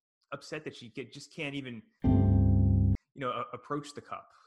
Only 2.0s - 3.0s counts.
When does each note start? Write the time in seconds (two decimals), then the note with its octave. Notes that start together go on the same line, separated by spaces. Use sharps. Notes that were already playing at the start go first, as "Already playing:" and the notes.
2.04 C#2 G2 A3 C4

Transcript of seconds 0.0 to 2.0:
upset that she get, just can't even